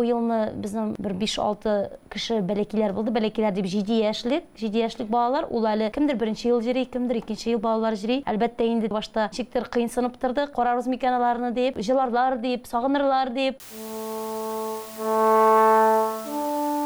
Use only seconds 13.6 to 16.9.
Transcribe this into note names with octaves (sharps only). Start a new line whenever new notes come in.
A3
A3
D4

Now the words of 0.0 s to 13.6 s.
Бу елны безнең бер 5-6 кеше бәләкиләр булды. Бәләкиләр дип 7 яшьлек, 7 яшьлек балалар, ул әле кемдер беренче ел җыри, кемдер икенче ел балалар җыри. Әлбәттә инде башта ничектер кыйынсынып торды, карарбыз микән аларны дип, җыларлар дип, сагынырлар дип.